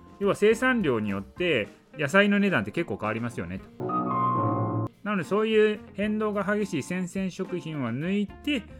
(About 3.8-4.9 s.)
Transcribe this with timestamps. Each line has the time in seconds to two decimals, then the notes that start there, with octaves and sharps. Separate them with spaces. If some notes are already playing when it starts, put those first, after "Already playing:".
Already playing: B1 B2
3.89 D#6
4.06 C#6
4.11 C6
4.34 A#1 A2 E3